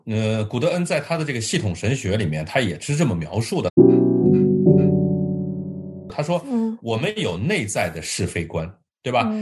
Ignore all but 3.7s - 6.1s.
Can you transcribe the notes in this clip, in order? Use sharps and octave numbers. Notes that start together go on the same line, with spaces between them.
B2 F#3 C#4 E4 G4
G2 D3 F#3 B3
F#2 D3 G3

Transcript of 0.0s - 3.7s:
呃，古德恩在他的这个系统神学里面，他也是这么描述的。